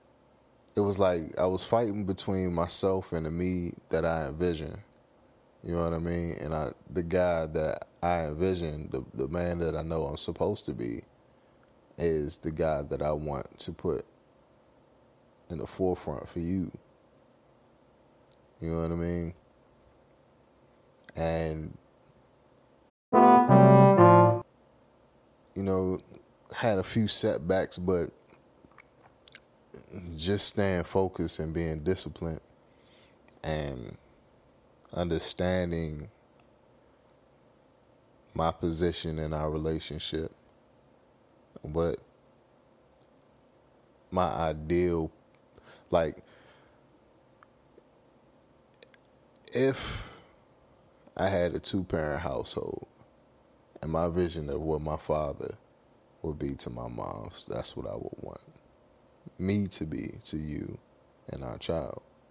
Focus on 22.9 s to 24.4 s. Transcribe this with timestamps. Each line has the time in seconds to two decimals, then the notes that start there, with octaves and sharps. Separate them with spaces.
23.13 A3 B3 F4 G4
23.49 C3 F#3 G3 A3
23.98 A2 F3 F4 D5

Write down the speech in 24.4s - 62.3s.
you know, had a few setbacks, but just staying focused and being disciplined and understanding my position in our relationship. What my ideal like if I had a two parent household and my vision of what my father would be to my mom's, that's what I would want me to be to you and our child.